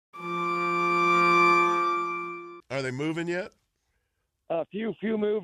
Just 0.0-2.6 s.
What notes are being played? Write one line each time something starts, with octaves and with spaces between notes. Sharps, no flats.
F3 D6